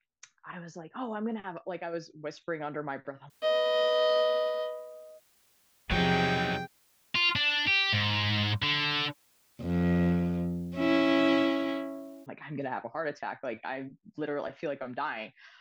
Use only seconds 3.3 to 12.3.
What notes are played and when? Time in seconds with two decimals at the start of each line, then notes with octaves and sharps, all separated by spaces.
3.43 B4 D#5
5.91 E2 C3 F3 F#3 D#4 G#4 G5
7.15 F4
7.36 D4
7.67 G4
7.92 G#2
8.62 D3
9.61 F2
10.76 C#4 E4